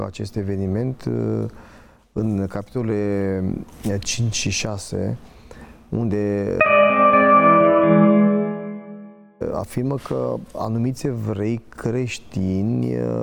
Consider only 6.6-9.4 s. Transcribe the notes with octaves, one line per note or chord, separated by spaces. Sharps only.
D#5
G#3 D5
C4
G#3 D5
E3
E3
G#3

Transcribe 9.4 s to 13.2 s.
afirmă că anumiți evrei creștini